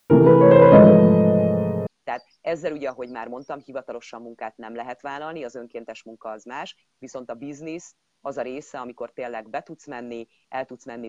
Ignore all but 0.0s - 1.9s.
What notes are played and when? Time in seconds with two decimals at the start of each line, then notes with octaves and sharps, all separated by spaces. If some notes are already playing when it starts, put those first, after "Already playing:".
0.10 C3 E3 A3 A#4
0.26 B4
0.41 C#5
0.51 C5
0.61 B4
0.72 G#2 F3 A3 D#5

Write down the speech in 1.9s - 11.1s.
Tehát ezzel ugye, ahogy már mondtam, hivatalosan munkát nem lehet vállalni, az önkéntes munka az más, viszont a biznisz az a része, amikor tényleg be tudsz menni, el tudsz menni